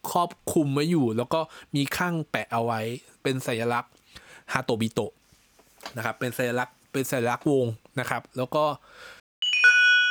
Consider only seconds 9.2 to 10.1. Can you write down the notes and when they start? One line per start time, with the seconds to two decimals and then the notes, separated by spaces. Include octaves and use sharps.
9.42 F#7
9.53 D#7
9.64 F#6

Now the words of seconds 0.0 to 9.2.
ครอบคลุมไว้อยู่ แล้วก็มีข้างแปะเอาไว้เป็นสัญลักษณ์ฮาโตบิโตะนะครับ เป็นสัญลักษณ์เป็นสัญลักษณ์วงนะครับ แล้วก็